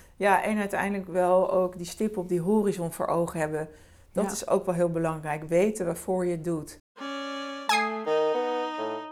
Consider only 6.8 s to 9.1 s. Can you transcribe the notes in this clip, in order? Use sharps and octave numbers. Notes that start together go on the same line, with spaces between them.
C#4 D5
A3 G#5 D#6 C7
D#3 D#4
B3
A2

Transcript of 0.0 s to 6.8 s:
Ja, en uiteindelijk wel ook die stip op die horizon voor ogen hebben. Dat Ja. is ook wel heel belangrijk. Weten waarvoor je het doet.